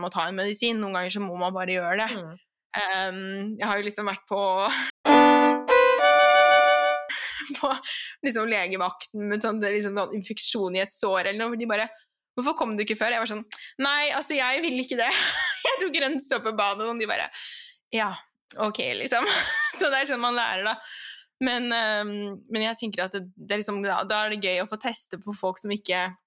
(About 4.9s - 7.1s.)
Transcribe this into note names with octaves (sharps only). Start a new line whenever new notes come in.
B3 D4
B4 C5
D5 F#5